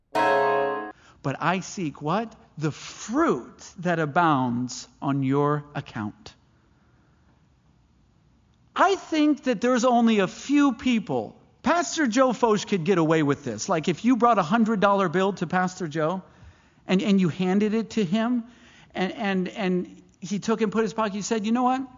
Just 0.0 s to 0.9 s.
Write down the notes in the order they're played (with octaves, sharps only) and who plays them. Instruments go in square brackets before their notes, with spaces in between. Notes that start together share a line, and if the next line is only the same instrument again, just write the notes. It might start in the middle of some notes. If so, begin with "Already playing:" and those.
[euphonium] C#3 [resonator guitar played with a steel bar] A3 D#4 [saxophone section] C5 C#5 [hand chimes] F#5 C6 G#6